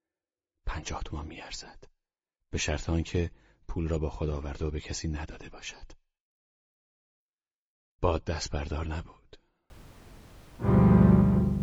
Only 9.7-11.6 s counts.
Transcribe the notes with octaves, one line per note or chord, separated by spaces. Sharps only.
G#1 D2 B2 F3 G3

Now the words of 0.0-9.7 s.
پنجاه تومان میارزد. به شرط آنکه پول را با خود آورده و به کسی نداده باشد. باد دست بردار نبود.